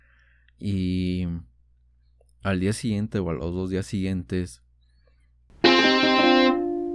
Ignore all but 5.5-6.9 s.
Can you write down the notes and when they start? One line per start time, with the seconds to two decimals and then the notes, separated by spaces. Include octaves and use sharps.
5.64 C4 F4 G#4
5.79 G#4
5.84 D#4 G4
6.03 D#4 G4
6.18 D#4
6.23 D4 F4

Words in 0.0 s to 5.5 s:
Y al día siguiente o a los dos días siguientes